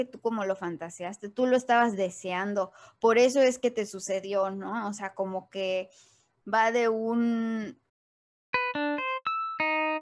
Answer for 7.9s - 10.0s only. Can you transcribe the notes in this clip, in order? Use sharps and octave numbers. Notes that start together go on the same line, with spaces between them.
B4
D4
C5
E6
D#4